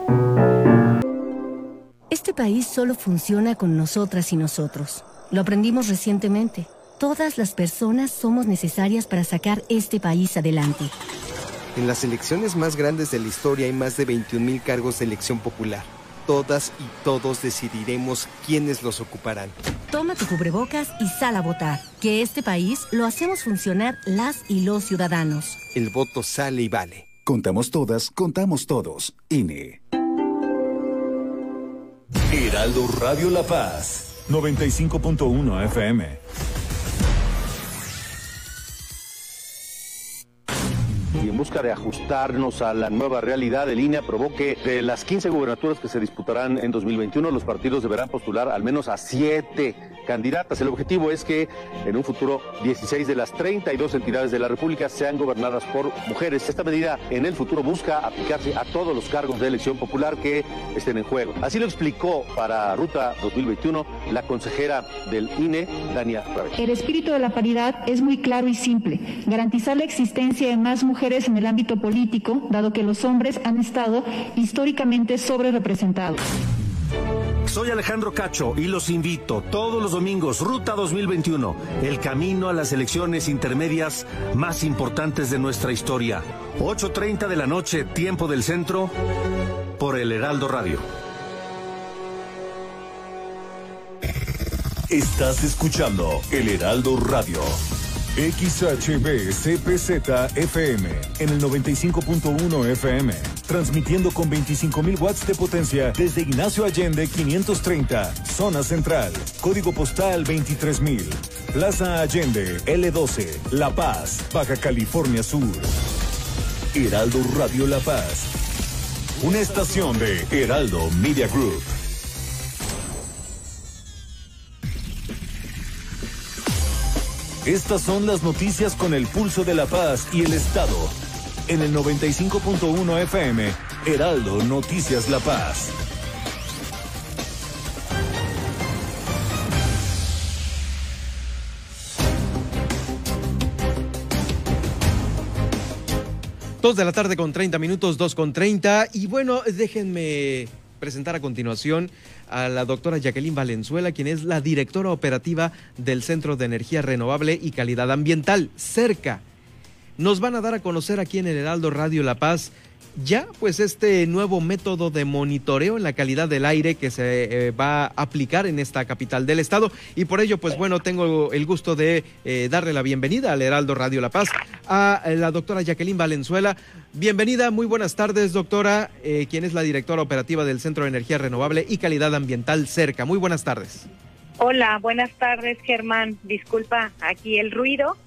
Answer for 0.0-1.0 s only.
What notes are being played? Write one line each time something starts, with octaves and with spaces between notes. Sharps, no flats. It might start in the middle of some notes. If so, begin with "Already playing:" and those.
Already playing: F#4
B2
B1
A#2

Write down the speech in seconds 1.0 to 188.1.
Este país solo funciona con nosotras y nosotros. Lo aprendimos recientemente. Todas las personas somos necesarias para sacar este país adelante. En las elecciones más grandes de la historia hay más de 21.000 cargos de elección popular. Todas y todos decidiremos quiénes los ocuparán. Toma tu cubrebocas y sal a votar. Que este país lo hacemos funcionar las y los ciudadanos. El voto sale y vale. Contamos todas, contamos todos. INE. Heraldo Radio La Paz, 95.1 FM. y en busca de ajustarnos a la nueva realidad, el INE aprobó que de las 15 gubernaturas que se disputarán en 2021, los partidos deberán postular al menos a 7 candidatas. El objetivo es que en un futuro 16 de las 32 entidades de la República sean gobernadas por mujeres. Esta medida en el futuro busca aplicarse a todos los cargos de elección popular que estén en juego. Así lo explicó para Ruta 2021 la consejera del INE, Dania Ravel. El espíritu de la paridad es muy claro y simple. Garantizar la existencia de más mujeres en el ámbito político, dado que los hombres han estado históricamente sobre representados. Soy Alejandro Cacho y los invito todos los domingos, Ruta 2021, el camino a las elecciones intermedias más importantes de nuestra historia. 8.30 de la noche, tiempo del centro, por el Heraldo Radio. Estás escuchando El Heraldo Radio. XHB FM en el 95.1 FM, transmitiendo con 25.000 watts de potencia desde Ignacio Allende 530, zona central, código postal 23.000, Plaza Allende L12, La Paz, Baja California Sur. Heraldo Radio La Paz, una estación de Heraldo Media Group. Estas son las noticias con el pulso de la paz y el Estado. En el 95.1 FM, Heraldo Noticias La Paz. Dos de la tarde con 30 minutos, dos con 30. Y bueno, déjenme presentar a continuación a la doctora Jacqueline Valenzuela, quien es la directora operativa del Centro de Energía Renovable y Calidad Ambiental, CERCA. Nos van a dar a conocer aquí en el Heraldo Radio La Paz ya pues este nuevo método de monitoreo en la calidad del aire que se eh, va a aplicar en esta capital del estado y por ello pues bueno tengo el gusto de eh, darle la bienvenida al Heraldo Radio La Paz a la doctora Jacqueline Valenzuela. Bienvenida, muy buenas tardes doctora, eh, quien es la directora operativa del Centro de Energía Renovable y Calidad Ambiental CERCA. Muy buenas tardes. Hola, buenas tardes Germán. Disculpa aquí el ruido,